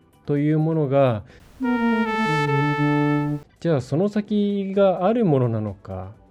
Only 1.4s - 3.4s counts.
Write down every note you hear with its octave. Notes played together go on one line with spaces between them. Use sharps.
C4
B3 A#4
A#3
A3
A3 A4
G#3
A3
D#3
D3
C#3 A4
D3
D3